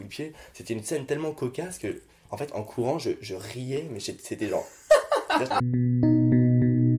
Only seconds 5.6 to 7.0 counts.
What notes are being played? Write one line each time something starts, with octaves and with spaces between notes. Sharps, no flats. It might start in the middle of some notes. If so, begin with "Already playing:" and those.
Already playing: B2 B3
B2
B2 D#4
B2
B2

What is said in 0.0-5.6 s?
de pied. C'était une scène tellement cocasse que, en fait, en courant, je, riais, mais c'était genre.